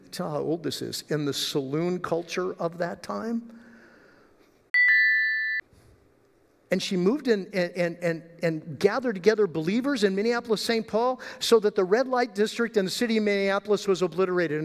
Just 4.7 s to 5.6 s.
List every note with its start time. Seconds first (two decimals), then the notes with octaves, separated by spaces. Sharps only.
4.74 B6
4.88 A6